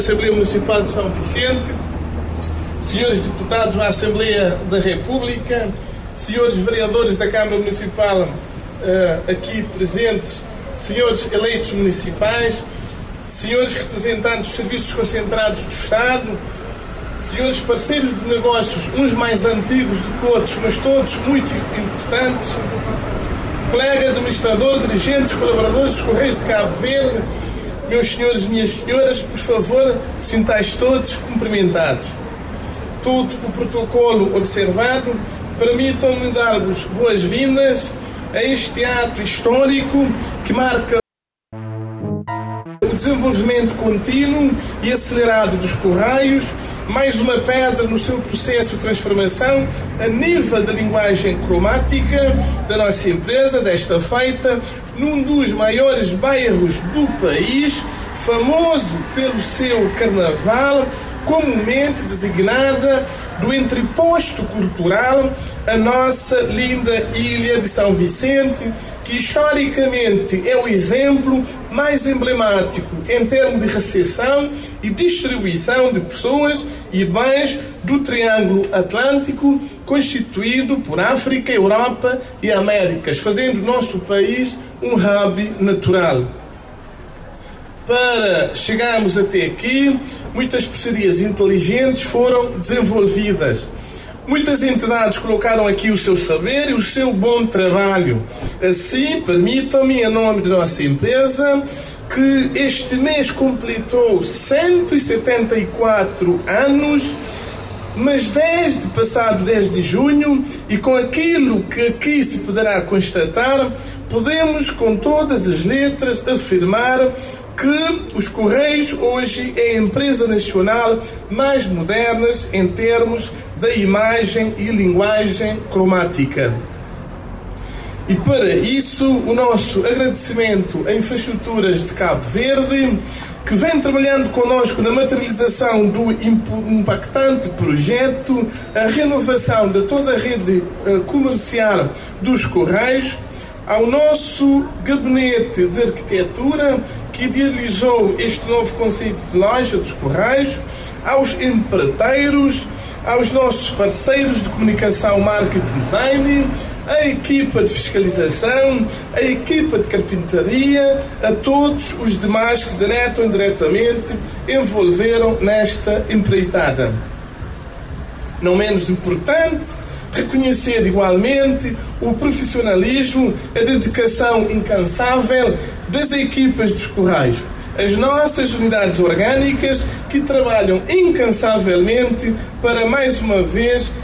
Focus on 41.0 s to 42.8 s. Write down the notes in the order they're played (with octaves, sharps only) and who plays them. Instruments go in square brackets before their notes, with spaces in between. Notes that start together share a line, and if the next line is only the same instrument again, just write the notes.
[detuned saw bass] A2
[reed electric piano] G2 D#3 G#3
[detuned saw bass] A2 [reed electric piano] F5 A#5 B5
[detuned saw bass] E3